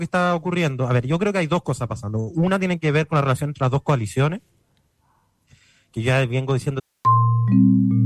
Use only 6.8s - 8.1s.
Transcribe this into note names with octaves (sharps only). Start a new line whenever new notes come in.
A#2 C6
G3 C4
A#2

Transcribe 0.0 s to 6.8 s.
está ocurriendo, a ver, yo creo que hay dos cosas pasando. Una tiene que ver con la relación entre las dos coaliciones, que ya vengo diciendo